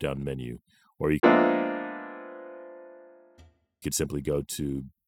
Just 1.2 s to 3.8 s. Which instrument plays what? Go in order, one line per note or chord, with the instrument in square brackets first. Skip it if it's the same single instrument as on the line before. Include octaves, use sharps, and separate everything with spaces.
[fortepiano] F3 G#3 A#3 B3 D4 E5